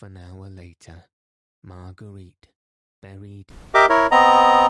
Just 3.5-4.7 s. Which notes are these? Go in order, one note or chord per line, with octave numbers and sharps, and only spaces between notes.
G4 A#4 D#5 E5 D6
E4 A#4 C#5
B3 C4 D#5 A#5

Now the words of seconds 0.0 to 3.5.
an hour later, Marguerite, buried